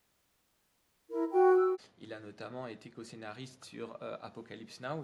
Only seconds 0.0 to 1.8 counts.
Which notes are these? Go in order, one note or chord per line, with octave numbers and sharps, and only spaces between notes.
E4 A#4
F#4 G5
E6